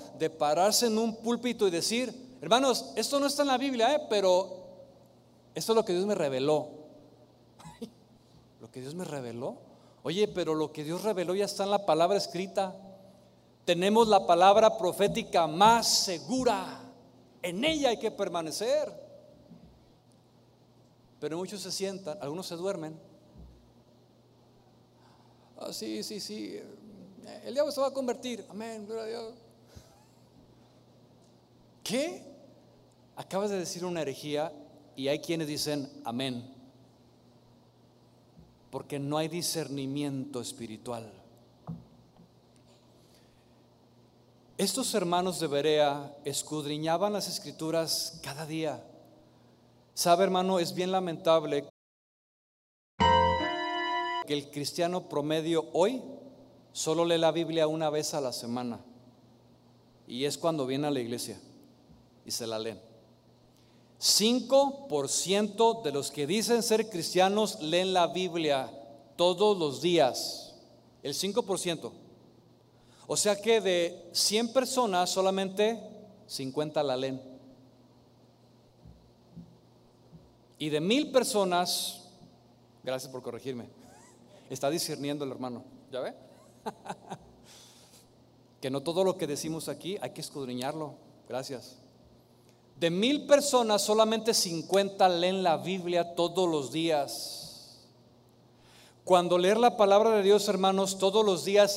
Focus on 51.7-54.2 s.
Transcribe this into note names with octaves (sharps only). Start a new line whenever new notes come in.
F2 A3 C5 A#5 B5
D#4 F4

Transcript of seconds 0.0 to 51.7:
de pararse en un púlpito y decir, hermanos, esto no está en la Biblia, ¿eh? pero esto es lo que Dios me reveló. lo que Dios me reveló. Oye, pero lo que Dios reveló ya está en la palabra escrita. Tenemos la palabra profética más segura. En ella hay que permanecer. Pero muchos se sientan, algunos se duermen. Ah, sí, sí, sí. El diablo se va a convertir. Amén, gloria a Dios. ¿Qué? Acabas de decir una herejía y hay quienes dicen amén. Porque no hay discernimiento espiritual. Estos hermanos de Berea escudriñaban las escrituras cada día. Sabe, hermano, es bien lamentable